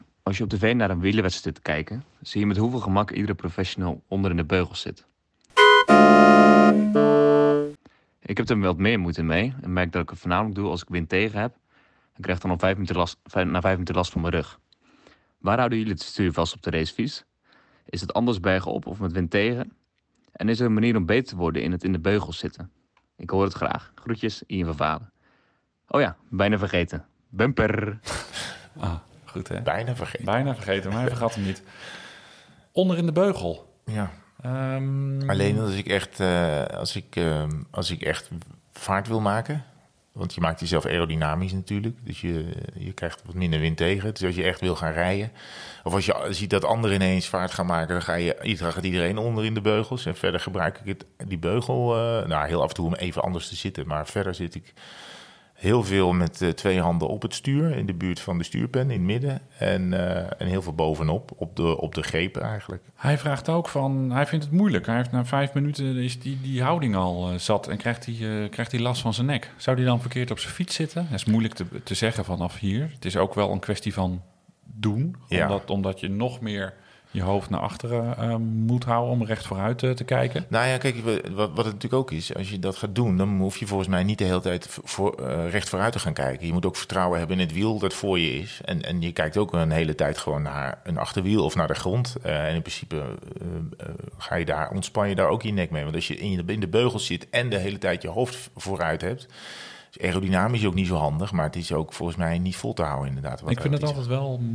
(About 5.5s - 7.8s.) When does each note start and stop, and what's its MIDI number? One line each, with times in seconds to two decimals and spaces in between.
5.57 5.78 68
5.57 5.81 71
5.57 5.81 84
5.89 6.83 38
5.89 7.09 56
5.89 6.70 65
5.89 6.70 75
6.95 7.68 50
6.95 7.51 57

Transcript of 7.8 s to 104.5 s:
Ik heb er wat meer moeite mee en merk dat ik het voornamelijk doe als ik wind tegen heb en krijg dan op vijf minuten last, na vijf minuten last van mijn rug. Waar houden jullie het stuur vast op de racefiets? Is het anders bergop of met wind tegen? En is er een manier om beter te worden in het in de beugels zitten? Ik hoor het graag. Groetjes, Ian van Valen. Oh ja, bijna vergeten. Bumper. Ah, goed hè? Bijna vergeten. Bijna vergeten, maar hij vergat hem niet. Onder in de beugel. Ja. Ehm, Alleen als ik echt, eh, als ik, eh, als ik echt vaart wil maken. Want je maakt jezelf aerodynamisch natuurlijk. Dus je, je krijgt wat minder wind tegen. Dus als je echt wil gaan rijden. Of als je ziet dat anderen ineens vaart gaan maken. Dan ga je, gaat iedereen onder in de beugels. En verder gebruik ik het, die beugel. eh, nou, heel af en toe om even anders te zitten. Maar verder zit ik heel veel met eh, twee handen op het stuur. In de buurt van de stuurpen, in het midden. En, eh, en heel veel bovenop. Op de, op de grepen eigenlijk. Hij vraagt ook van, hij vindt het moeilijk. Hij heeft na vijf minuten is die, die houding al eh, zat en krijgt hij, krijgt hij last van zijn nek. Zou hij dan verkeerd op zijn fiets zitten? Dat is moeilijk te, te zeggen vanaf hier. Het is ook wel een kwestie van doen. Ja. Omdat, omdat je nog meer je hoofd naar achteren eh, moet houden om recht vooruit eh, te kijken. Nou ja, kijk, wat, wat het natuurlijk ook is, als je dat gaat doen, dan hoef je volgens mij niet de hele tijd voor, eh, recht vooruit te gaan kijken. Je moet ook vertrouwen hebben in het wiel dat voor je is. En, en je kijkt ook een hele tijd gewoon naar een achterwiel of naar de grond. Eh, en in principe ga je daar, ontspan je daar ook je nek mee. Want als je in, je in de beugel zit en de hele tijd je hoofd vooruit hebt, is aerodynamisch ook niet zo handig, maar het is ook volgens mij niet vol te houden inderdaad. wat Ik vind het altijd wel